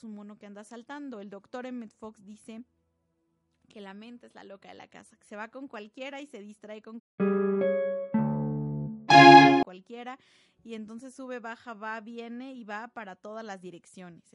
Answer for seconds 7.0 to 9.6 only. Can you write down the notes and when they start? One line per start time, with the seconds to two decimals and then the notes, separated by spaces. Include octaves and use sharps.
7.20 G3 G#4
7.61 C#5
8.14 D2 A3
9.10 D2 C#3 F4 G#5